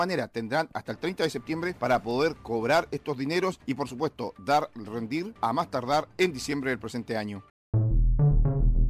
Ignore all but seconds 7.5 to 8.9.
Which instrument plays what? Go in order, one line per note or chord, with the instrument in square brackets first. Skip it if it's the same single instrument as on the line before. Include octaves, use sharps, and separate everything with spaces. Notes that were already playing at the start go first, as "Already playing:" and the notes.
[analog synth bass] A2
E1
D3
D#1
C#3
E1
E1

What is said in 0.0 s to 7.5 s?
manera tendrán hasta el 30 de septiembre para poder cobrar estos dineros y por supuesto dar rendir a más tardar en diciembre del presente año.